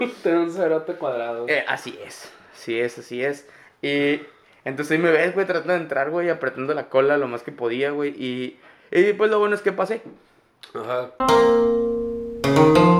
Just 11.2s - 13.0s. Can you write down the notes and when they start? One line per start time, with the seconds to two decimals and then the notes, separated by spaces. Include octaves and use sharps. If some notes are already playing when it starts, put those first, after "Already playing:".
Already playing: C4
11.28 A#3
12.44 C#3
12.56 D#3
12.75 F3